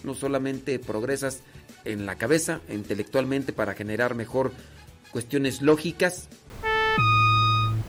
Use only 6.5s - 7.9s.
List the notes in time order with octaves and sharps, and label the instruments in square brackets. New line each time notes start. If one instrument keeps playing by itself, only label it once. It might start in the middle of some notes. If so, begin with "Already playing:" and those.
[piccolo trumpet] A4
[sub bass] A2 [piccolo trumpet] D#6